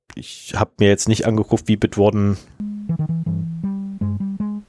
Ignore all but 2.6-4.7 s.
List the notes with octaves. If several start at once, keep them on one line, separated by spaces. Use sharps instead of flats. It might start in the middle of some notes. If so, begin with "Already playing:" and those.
Already playing: G#3
E3
D#3
E3
G2 E3
G3
G2 G#3
G3
G#3